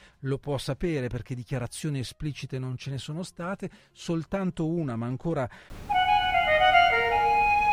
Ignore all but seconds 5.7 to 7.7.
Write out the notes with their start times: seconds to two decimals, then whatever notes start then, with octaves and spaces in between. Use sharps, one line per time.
5.89 G#5
5.94 F#5
6.07 G#5
6.20 F#5
6.33 F5
6.46 D#5
6.59 F#5
6.73 F5
6.92 A#4
7.11 G#5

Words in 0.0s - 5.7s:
lo può sapere perché dichiarazioni esplicite non ce ne sono state, soltanto una ma ancora